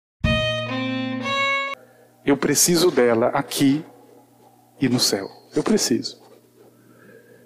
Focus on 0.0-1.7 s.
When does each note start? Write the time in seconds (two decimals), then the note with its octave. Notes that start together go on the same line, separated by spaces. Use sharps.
0.24 A#2 D#5
0.68 C4
1.22 C#5